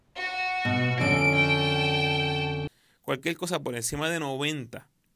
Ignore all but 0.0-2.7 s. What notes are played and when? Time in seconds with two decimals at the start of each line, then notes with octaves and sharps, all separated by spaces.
0.16 F#4
0.65 B2
1.00 F2 D3 C#4 D7
1.36 G5 A5